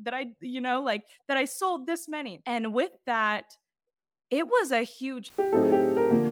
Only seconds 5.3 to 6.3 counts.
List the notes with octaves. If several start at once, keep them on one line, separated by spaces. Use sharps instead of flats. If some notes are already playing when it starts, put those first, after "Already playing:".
G4
A2 F#3 A3 C4 D#4 A4
G#4
G4
A#4
D3 F3 A#3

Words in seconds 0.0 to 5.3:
that I, you know, like that I sold this many. And with that, it was a huge